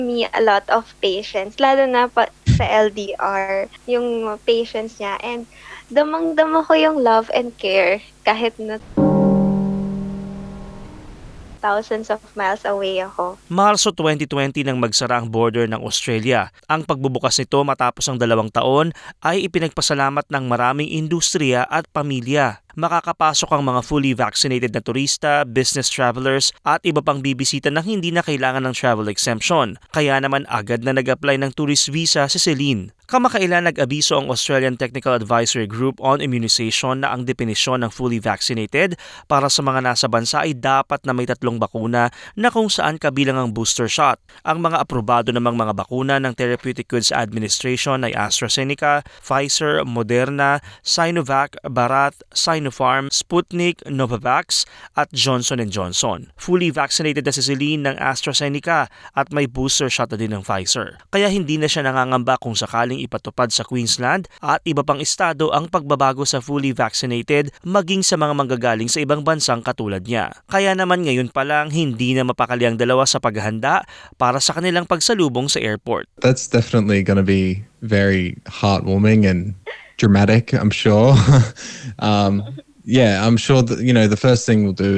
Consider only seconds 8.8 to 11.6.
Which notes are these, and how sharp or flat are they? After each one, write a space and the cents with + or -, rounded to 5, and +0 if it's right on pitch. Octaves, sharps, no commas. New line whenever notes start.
D#3 -30 G3 +0 C#4 -35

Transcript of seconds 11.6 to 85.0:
thousands of miles away ako. Marso 2020 nang magsara ang border ng Australia. Ang pagbubukas nito matapos ang dalawang taon ay ipinagpasalamat ng maraming industriya at pamilya makakapasok ang mga fully vaccinated na turista, business travelers at iba pang bibisita na hindi na kailangan ng travel exemption. Kaya naman agad na nag-apply ng tourist visa si Celine. Kamakailan nag-abiso ang Australian Technical Advisory Group on Immunization na ang definisyon ng fully vaccinated para sa mga nasa bansa ay dapat na may tatlong bakuna na kung saan kabilang ang booster shot. Ang mga aprobado namang mga bakuna ng Therapeutic Goods Administration ay AstraZeneca, Pfizer, Moderna, Sinovac, Bharat, Sinopharm, Sputnik, Novavax at Johnson Johnson. Fully vaccinated na si Celine ng AstraZeneca at may booster shot na din ng Pfizer. Kaya hindi na siya nangangamba kung sakaling ipatupad sa Queensland at iba pang estado ang pagbabago sa fully vaccinated maging sa mga manggagaling sa ibang bansang katulad niya. Kaya naman ngayon pa lang hindi na mapakali ang dalawa sa paghahanda para sa kanilang pagsalubong sa airport. That's definitely going to be very heartwarming and dramatic, I'm sure. um, yeah, I'm sure that, you know, the first thing we'll do